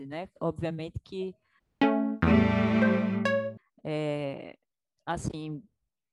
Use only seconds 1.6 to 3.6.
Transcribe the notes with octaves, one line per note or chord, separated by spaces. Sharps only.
A3 C#4
E2 A2 G3 A3
C5
C#5